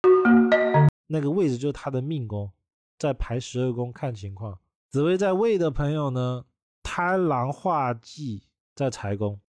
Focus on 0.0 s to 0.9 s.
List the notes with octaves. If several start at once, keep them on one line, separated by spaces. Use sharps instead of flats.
F#4
A#3
D#5
D3